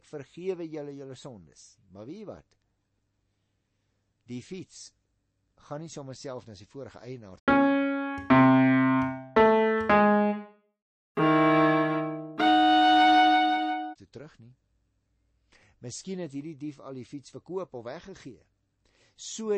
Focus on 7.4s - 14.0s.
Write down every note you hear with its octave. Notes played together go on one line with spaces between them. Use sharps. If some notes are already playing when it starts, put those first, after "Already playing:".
C#4
C3
A3
G#3
D#3 E4
D#4 F#5